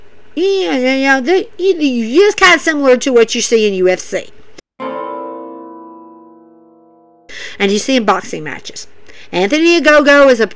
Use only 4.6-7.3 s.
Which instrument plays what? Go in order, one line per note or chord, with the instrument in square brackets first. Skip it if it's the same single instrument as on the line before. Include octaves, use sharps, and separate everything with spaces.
[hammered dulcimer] A#2 E3 C6 [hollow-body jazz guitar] C4 A4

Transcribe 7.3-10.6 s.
and you see in boxing matches. Anthony Ogogo is, a,